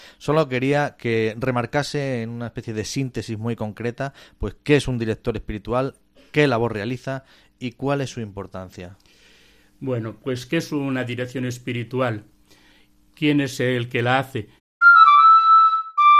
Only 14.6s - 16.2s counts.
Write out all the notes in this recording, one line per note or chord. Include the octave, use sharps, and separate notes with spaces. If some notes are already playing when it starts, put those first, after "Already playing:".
F6
E6
D6
E6
D6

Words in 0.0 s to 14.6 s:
Solo quería que remarcase en una especie de síntesis muy concreta, pues qué es un director espiritual, qué labor realiza y cuál es su importancia. Bueno, pues ¿qué es una dirección espiritual? ¿Quién es el que la hace?